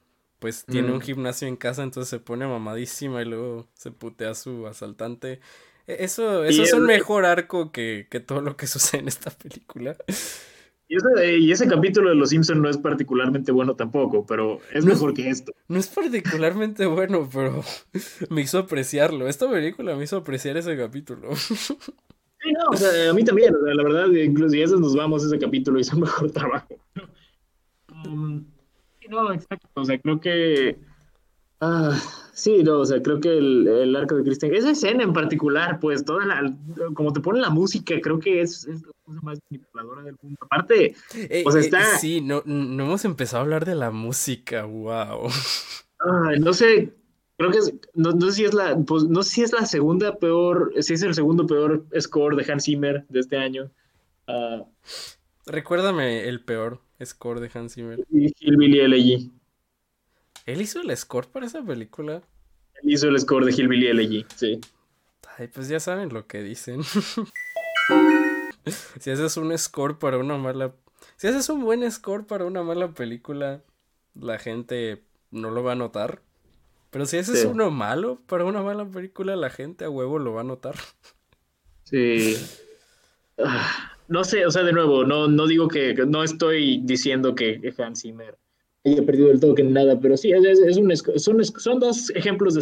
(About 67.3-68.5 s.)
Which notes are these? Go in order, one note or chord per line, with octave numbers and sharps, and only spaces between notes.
B6
E5
E6 F6 G6 B6 C#7 F#7
D4 D#4 F#4 C5 G5 A#5
F#6 A#6 D#7
A#6